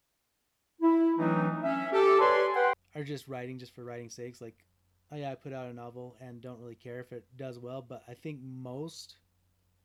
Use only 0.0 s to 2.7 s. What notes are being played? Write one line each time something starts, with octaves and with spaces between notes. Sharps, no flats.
E4
E3 F#3 A3 C4 D4 D#4
C#4 E5
G4 A4
B4 C#5 D5 G#5 C6
B4 F#5 G5 C6